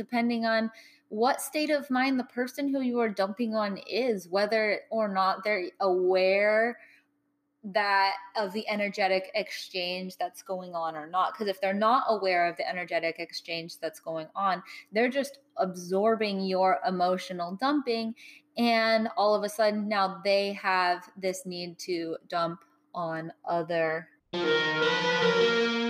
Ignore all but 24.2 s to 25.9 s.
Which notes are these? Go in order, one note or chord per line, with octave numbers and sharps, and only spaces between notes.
F3
D#3 A#4
F3 B4
F#3 A#4
A#3